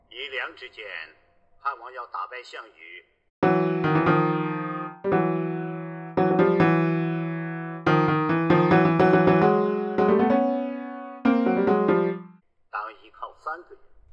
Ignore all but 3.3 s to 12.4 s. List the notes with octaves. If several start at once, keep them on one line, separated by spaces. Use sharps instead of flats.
E3 F#3
D#3
E3
D#3 F3
G3
E3 F#3
E3 F#3
F#3
F3 G3
E3 F#3
D#3 F3
D#3
E3
D#3 F3
E3 F#3
E3
E3 F#3
E3 F#3
E3 F#3
F#3 G#3
F#3 G#3
G3 A3
A3 B3
B3 C#4
A#3 C4
F#3
G3
F#3 G#3
F3 G3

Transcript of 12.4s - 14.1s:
当依靠三个人。